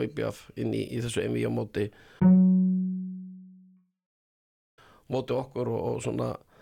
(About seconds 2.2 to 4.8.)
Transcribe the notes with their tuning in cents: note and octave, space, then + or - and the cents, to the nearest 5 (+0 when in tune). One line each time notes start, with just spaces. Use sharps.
F#3 +5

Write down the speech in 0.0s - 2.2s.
IBF inn í, í þessu MV á móti,